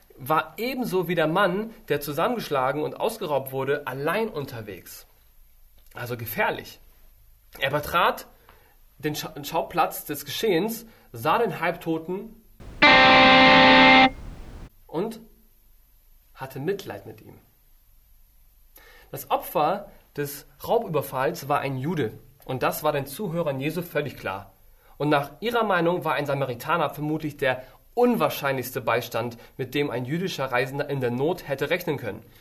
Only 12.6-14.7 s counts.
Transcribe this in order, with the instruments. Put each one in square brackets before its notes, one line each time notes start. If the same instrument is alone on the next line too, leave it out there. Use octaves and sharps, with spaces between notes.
[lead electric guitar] C4 D4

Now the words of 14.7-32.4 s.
und hatte Mitleid mit ihm. Das Opfer des Raubüberfalls war ein Jude und das war den Zuhörern Jesu völlig klar. Und nach ihrer Meinung war ein Samaritaner vermutlich der unwahrscheinlichste Beistand, mit dem ein jüdischer Reisender in der Not hätte rechnen können.